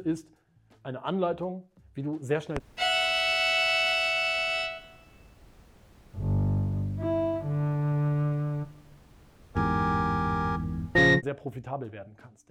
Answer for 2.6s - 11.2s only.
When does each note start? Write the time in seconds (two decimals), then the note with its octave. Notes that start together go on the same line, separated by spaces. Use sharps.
2.79 E5 F#5
6.16 G1
7.00 E4
7.46 D3
9.55 G1 E2 G#2 G4 A#4 G#5
10.95 A#1 C#3 F3 C#5 A#6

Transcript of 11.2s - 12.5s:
sehr profitabel werden kannst.